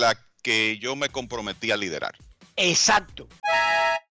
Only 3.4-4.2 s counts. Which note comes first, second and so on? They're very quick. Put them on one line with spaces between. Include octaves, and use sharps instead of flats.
G#5 E5 A#5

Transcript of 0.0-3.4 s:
la que yo me comprometí a liderar. Exacto.